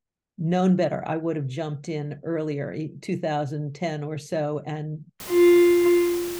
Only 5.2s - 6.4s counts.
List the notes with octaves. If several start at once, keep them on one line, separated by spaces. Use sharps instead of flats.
F4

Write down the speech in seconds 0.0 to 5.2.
known better i would have jumped in earlier 2010 or so and